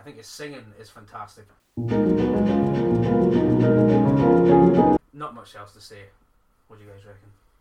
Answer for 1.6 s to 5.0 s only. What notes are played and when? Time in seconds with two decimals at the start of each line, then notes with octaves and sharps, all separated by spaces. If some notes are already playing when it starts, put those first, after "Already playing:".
1.77 A#2
1.90 G#3 D#4 A#4
2.05 F#3
2.19 B3 F#4 B4
2.33 G#3
2.48 C#4 F4
2.62 C#3
2.76 F3 A#3
2.91 A#2
3.05 G#3 B3 F4 A#4
3.20 F#3
3.34 A#3 D#4
3.48 B2
3.62 G#3 D#4 A#4
3.77 G#3
3.90 C#4 G#4
4.05 C#3
4.19 F3 B3 F4 A#4
4.33 F3
4.48 A#3 C#4 F4 G#4
4.62 F#3
4.77 A#3 D#4 G#4 B4